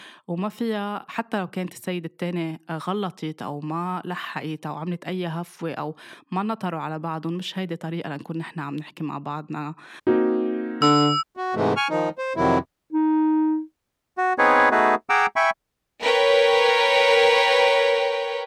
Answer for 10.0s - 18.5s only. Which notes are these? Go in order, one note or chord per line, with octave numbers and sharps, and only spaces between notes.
A#3 C4 D#4 F#4
D3 E6
F#4
G#2 C3 E3 G#3 A3
G#5 C#6 F6
D#3 F3 D#4
C5
F2 C3 D#3 F#3 E4
D#4
F#4
B3 C4 D#4 G#4 B4 C#5
A3 B3 D#4 F#4 G#4 B4
G#4 F#5 G5 A#5 D6 E6
E5 G5 G#5 B5 C#6
A#4 B4 C#5 G5